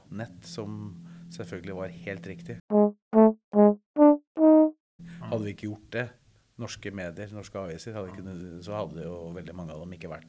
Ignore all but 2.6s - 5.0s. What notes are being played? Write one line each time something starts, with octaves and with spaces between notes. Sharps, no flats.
G#3
A3
G#3
D4
D#4